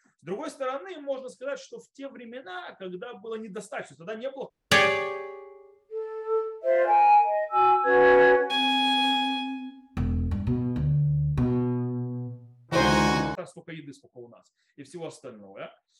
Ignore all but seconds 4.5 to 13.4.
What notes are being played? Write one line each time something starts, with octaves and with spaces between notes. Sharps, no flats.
G4 G#4 C#5 D5
A4
F4 C5 D5 E5
A#4 G#5
D#5
F#4 G#5 E6
C#4 F#4 B4 G#6
C4 G#5
E1
G2
B2
D2
B2
C#2 D3 E3 D#4 F#4 C5 G#5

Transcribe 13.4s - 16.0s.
так столько еды, сколько у нас, и всего остального,